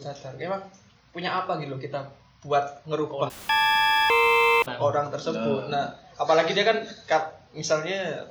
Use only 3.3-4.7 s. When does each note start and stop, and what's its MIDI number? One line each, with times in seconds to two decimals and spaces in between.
3.49 4.09 81
3.49 4.09 86
3.49 4.09 92
4.10 4.62 70
4.10 4.62 84
4.10 4.62 86
4.10 4.62 88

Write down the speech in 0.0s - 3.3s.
sadar emang punya apa gitu loh kita buat ngerubah